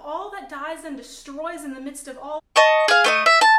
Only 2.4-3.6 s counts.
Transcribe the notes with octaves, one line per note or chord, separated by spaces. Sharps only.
D#5 A5 C#6
G#4 F5
A3 C#5 D#5
E5
A5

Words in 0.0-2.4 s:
all that dies and destroys, in the midst of all